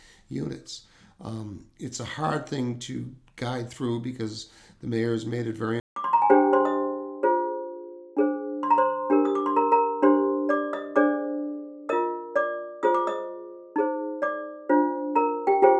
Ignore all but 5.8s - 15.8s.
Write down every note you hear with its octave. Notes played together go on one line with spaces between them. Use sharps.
D6
C6
A#5
G#5
D4 G4 G#4 C5 G5
C5 C6
D#5 D#6
F4 G#4 C5
D4 G#4 C5
C6
A#5
C5 C6
D4 G4 A#4
D#6
D6
C6
A#4 A#5
A#4 A#5
D4 G4 C5 C6
D5 D6
D#5 D#6
D4 G#4 C5 D5 D6
F4 A#4 D#5 D#6
D5 D6
F4 G#4 C5 D#6
D6
D#5 D#6
D#4 G#4 C5
D5 D6
D4 F4 C5
A#4 A#5
G4 G5
F4 G4 G#4 C5 G5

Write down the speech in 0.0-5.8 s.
units. Um, it's a hard thing to guide through because the mayor has made it very